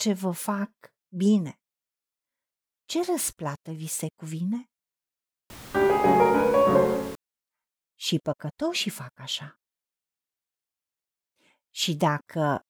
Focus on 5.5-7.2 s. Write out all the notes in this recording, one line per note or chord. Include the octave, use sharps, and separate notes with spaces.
D2 G4
G#4
C#3 F#3 A3 G#4
A#4
D2 B4
C#5
C#3 F#3 A3
C5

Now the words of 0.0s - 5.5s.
ce vă fac bine, ce răsplată vi se cuvine?